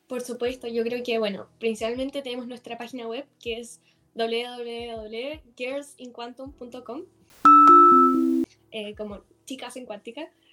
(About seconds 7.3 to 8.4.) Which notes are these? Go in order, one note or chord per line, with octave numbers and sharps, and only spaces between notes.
D4 E6
F4 E6
C4
E4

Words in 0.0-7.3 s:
Por supuesto, yo creo que, bueno, principalmente tenemos nuestra página web que es www.girlsinquantum.com,